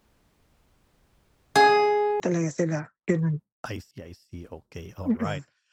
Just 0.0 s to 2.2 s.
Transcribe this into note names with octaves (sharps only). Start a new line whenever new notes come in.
G#4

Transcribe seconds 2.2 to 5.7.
talaga sila. Ganun. I see, I see. Okay, alright.